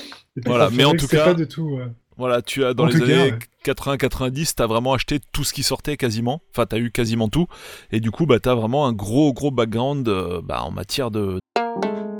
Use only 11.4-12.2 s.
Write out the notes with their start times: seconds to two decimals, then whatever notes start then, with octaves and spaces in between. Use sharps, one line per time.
11.56 A#3
11.76 G3
11.82 G#3 A3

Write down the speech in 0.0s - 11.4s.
il Voilà, mais en tout cas- pas du tout. euh, Voilà, tu as dans En les années ouais. 80-90, t'as vraiment acheté tout ce qui sortait quasiment. Enfin, t'as eu quasiment tout. Et du coup, bah, t'as vraiment un gros, gros background euh, bah, en matière de,